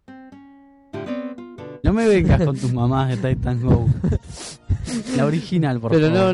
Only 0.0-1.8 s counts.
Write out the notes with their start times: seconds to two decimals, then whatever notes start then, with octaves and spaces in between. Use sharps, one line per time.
0.08 C4
0.32 C#4
0.93 A2 D3 E4 F4 G4
1.06 B3 C4 C#5 D5
1.38 F4
1.58 B2 D3 D4 F4 A4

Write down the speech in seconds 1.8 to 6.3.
No me vengas con tus mamás de Titan Go. La original, por Pero no, favor.